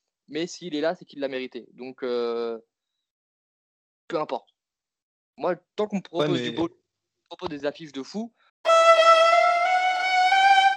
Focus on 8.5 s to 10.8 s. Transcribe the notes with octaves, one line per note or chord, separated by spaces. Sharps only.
E5
E5
F5
F#5
F#5
G5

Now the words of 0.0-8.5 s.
mais s'il est là, c'est qu'il l'a mérité. Donc peu importe. Moi, tant qu'on me propose, du beau, propose des affiches de fou,